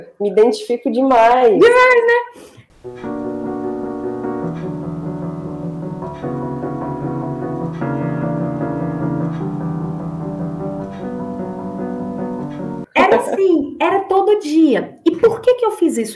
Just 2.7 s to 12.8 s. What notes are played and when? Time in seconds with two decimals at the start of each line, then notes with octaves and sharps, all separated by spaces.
2.84 B2
3.04 A#3 D4 F#4
3.24 B2
3.44 A#3 D4 F#4
3.64 B2
3.83 A#3 D4 F#4
4.03 B2
4.23 A#3 D4 F#4
4.43 E2
4.63 D3 F#3
4.83 E2
5.03 D3 F#3
5.22 E2
5.42 D3 F#3
5.63 E2
5.82 D3 F#3
6.02 D2
6.23 C#3 E3 B3 F#4
6.42 D2
6.62 C#3 E3 B3 F#4
6.81 D2
7.01 C#3 E3 B3 F#4
7.22 D2
7.41 C#3 E3 B3 F#4
7.61 E2
7.81 C#3 E3 A#3 D4
8.01 E2
8.21 C#3 E3 A#3 D4
8.40 E2
8.61 C#3 E3 A#3 D4
8.81 E2
9.00 C#3 E3 A#3 D4
9.20 E2
9.40 D3 G3
9.61 E2
9.81 D3 G3
10.00 E2
10.20 D3 G3
10.40 E2
10.59 D3 G3
10.79 G2
10.99 F#3 B3
11.19 G2
11.39 F#3 B3
11.59 G2
11.78 F#3 B3
11.99 G2
12.18 F#3 B3
12.39 D3
12.59 F#3 A#3